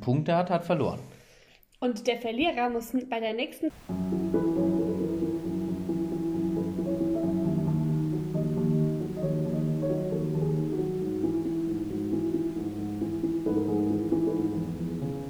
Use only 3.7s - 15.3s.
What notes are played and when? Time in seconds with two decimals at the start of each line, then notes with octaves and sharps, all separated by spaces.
3.89 F#2
4.12 E3 F#4
4.34 E3 B4
4.56 F#2 C#5
4.78 F#2 A#4
4.88 B4
5.00 E3 A#4
5.22 E3
5.45 F#2
5.68 F#2
5.89 E3
6.12 E3
6.34 F#2
6.56 F#2 B4
6.78 E3
6.86 C#5
7.00 E3
7.15 E5
7.23 F#2
7.45 D#2
7.67 D#2
7.89 D#3
8.12 F#3
8.34 D#2 D#5
8.57 D#2
8.79 D#3
9.00 F#3
9.16 D#5
9.22 D#2 C#5
9.46 D#2
9.53 D#5
9.68 D#3
9.82 C#5
9.90 F#3
10.11 D#2 A#4
10.34 D#2
10.41 G#4
10.57 D#3
10.72 F#4
10.78 F#3
11.01 G#2
11.23 E3
11.45 E3
11.67 G#2
11.90 G#2 F#4
12.13 E3
12.34 E3
12.56 G#2
12.78 G#2
13.01 E3
13.23 E3
13.46 G#2 B4
13.57 A#4
13.68 G#2 G#4
13.90 E3
14.12 E3
14.27 B4
14.34 G#2
14.56 E2
14.79 E2
15.01 C#3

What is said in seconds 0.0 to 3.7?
Punkte hat, hat verloren. Und der Verlierer muss bei der nächsten